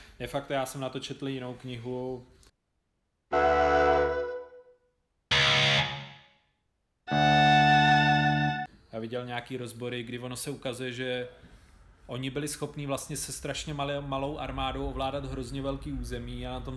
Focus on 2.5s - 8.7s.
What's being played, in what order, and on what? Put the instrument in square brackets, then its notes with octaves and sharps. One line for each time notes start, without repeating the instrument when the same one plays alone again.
[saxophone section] D2 [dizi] B4 [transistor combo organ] E5 F#5
[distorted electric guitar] C#2
[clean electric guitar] D2 [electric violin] F#5 A5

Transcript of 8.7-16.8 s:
a viděl nějaký rozbory, kdy ono se ukazuje, že oni byli schopní vlastně se strašně malou armádou ovládat hrozně velký území a na tom